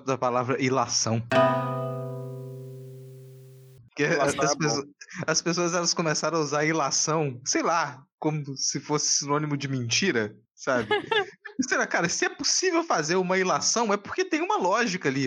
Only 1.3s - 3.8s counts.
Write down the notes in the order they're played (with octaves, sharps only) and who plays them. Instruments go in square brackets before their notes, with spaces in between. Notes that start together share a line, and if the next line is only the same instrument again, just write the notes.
[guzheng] C3 B3